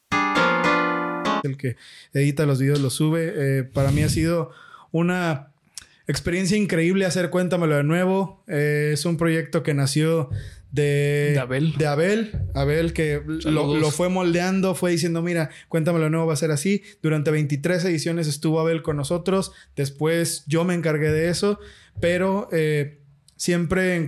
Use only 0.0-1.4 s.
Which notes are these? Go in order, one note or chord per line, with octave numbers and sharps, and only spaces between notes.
G3 D4 G#4
F3 A#3 B3 F4 C#5 F5
D4 F4 B4
G#3 A3 C#4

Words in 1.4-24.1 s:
el que edita los videos, los sube. Eh, para mí ha sido una experiencia increíble hacer Cuéntamelo de nuevo. Eh, es un proyecto que nació de, De Abel. de Abel. Abel que lo, fue moldeando, fue diciendo, mira, Cuéntamelo de nuevo va a ser así. Durante 23 ediciones estuvo Abel con nosotros. Después yo me encargué de eso, pero... eh, Siempre en